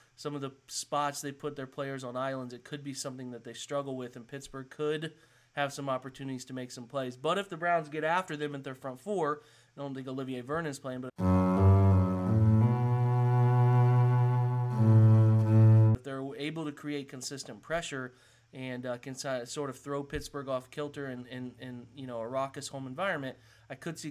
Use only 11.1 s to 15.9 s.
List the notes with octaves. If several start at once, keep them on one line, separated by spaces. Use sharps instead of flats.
F#2
G2
F#2
A2
B2
A2
A2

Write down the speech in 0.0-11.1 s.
some of the spots they put their players on islands, it could be something that they struggle with, and Pittsburgh could have some opportunities to make some plays. But if the Browns get after them at their front four, I don't think Olivier Vernon's playing, but